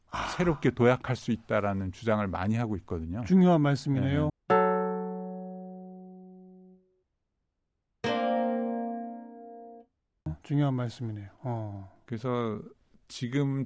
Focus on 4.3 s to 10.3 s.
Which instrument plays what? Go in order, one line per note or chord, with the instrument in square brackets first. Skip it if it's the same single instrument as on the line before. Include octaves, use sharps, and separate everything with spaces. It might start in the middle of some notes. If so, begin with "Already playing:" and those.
[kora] F#3 A4
[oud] A#3 C4 D4